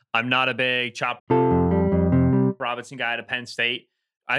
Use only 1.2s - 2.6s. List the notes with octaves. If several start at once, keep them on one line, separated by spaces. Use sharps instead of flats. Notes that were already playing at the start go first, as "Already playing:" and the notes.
C3 F4 A4
F2
G3
F2
C3
G3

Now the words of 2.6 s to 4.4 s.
Robinson guy at Penn State. I